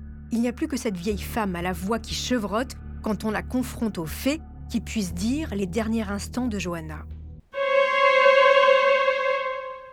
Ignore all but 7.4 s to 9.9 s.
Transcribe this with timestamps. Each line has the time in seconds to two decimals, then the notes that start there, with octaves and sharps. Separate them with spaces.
7.55 C5 C#5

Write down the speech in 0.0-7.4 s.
Il n'y a plus que cette vieille femme à la voix qui chevrotte quand on la confronte aux faits qui puissent dire les derniers instants de Johanna.